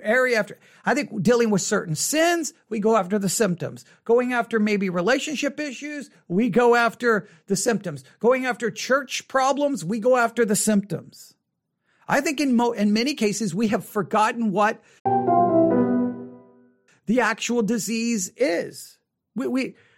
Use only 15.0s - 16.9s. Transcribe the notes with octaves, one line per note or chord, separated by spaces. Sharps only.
B2 G4 G5
F4 F5
G3
E4 E5
G3
B3 B4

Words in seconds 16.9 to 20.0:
the actual disease is. We we